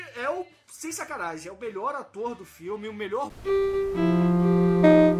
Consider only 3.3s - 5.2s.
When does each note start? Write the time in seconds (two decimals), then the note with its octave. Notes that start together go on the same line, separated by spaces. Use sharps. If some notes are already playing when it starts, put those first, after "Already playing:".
3.45 G4
3.95 F3 E4
4.40 G4
4.83 D#4